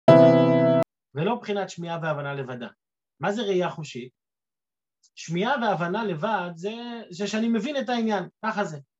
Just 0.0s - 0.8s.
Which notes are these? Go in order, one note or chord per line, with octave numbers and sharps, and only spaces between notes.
C3 E3 B3 E4